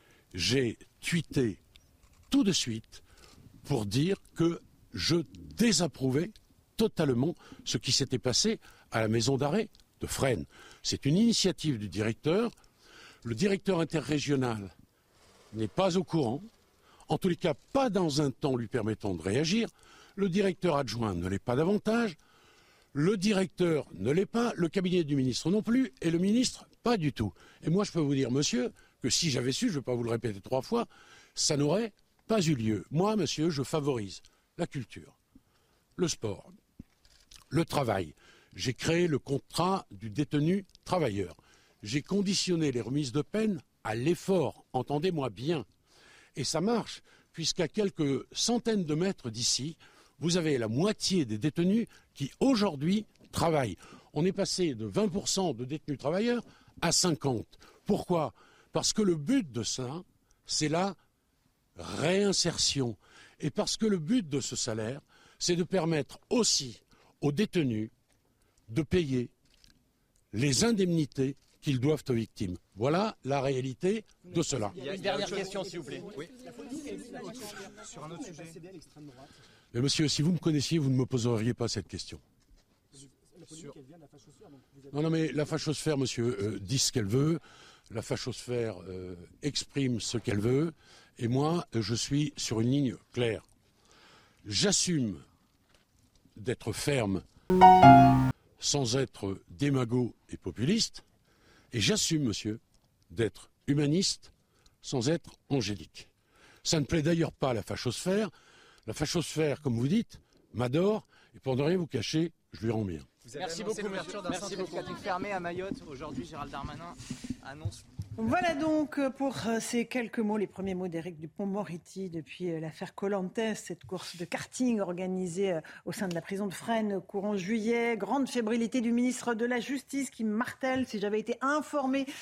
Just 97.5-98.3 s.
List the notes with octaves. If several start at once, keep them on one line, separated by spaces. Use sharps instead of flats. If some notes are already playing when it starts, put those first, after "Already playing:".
Already playing: F#3
F#5 A#5
C2 F5 G#5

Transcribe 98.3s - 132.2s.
sans être démago et populiste, et j'assume, monsieur, d'être humaniste sans être angélique. Ça ne plaît d'ailleurs pas à la fachosphère. La fachosphère, comme vous dites, m'adore, et pour ne rien vous cacher, je lui rends bien. Merci beaucoup, l'ouverture d'un centre fermé à Mayotte. Aujourd'hui, Gérald Darmanin annonce voilà donc euh, pour euh, ces quelques mots, les premiers mots d'Éric Dupont-Moretti depuis euh, l'affaire Colantes, cette course de karting organisée au sein de la prison de Fresnes courant juillet. Grande fébrilité du ministre de la Justice qui martèle, si j'avais été informé